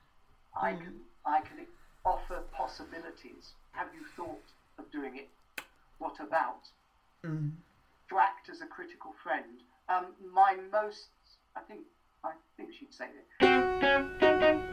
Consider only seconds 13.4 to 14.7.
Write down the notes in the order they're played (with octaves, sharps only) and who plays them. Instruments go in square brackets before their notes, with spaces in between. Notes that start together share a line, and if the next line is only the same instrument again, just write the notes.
[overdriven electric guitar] C4 [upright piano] F#4
[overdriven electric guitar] C#4
[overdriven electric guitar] D#4 [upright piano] F#4
[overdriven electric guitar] D#4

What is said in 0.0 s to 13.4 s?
I can I can offer possibilities. Have you thought of doing it? What about? Mm. To act as a critical friend. Um, my most, I think, I think she'd say that.